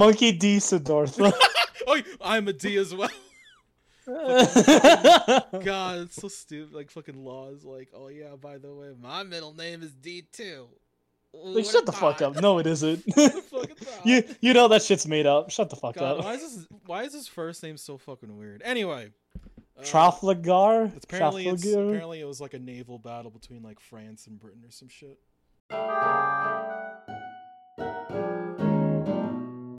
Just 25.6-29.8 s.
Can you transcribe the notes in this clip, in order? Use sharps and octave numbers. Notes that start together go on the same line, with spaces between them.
G3 A3 F5
G4 G#4 G5
C#3 G3 A#3
G3 A3
F#5
F#5
A#4 E5 F#5
F3 G3 D4 G#4
D#2 D#3 G#3 C#4 D#4 F4
F3 G3 A3 B3 D4 D#4
B2